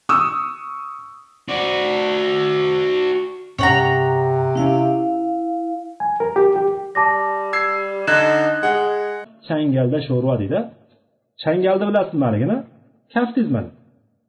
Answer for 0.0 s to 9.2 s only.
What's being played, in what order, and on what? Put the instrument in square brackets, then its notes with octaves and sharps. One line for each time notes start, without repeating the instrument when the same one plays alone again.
[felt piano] C#6 D#6 E6
[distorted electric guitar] F#4 D5
[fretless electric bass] G2 C#4 [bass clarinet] C3 [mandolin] C#5 F#5 A#5 [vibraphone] G5
[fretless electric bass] C4 C#4 [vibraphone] E4 F5
[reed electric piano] G#5
A#4
G4
G4
[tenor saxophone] G3 [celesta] A5 D6 A#6
[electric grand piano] E6 G#6 C7
[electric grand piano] D3 F#6 G#6 [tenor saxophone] D#4 [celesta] E7
[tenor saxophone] G#3 [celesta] G#4 [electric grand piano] F#5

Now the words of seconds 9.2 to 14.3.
changalda sho'rva deydi. Changalni bilasizmi haligini? Kaftiz mana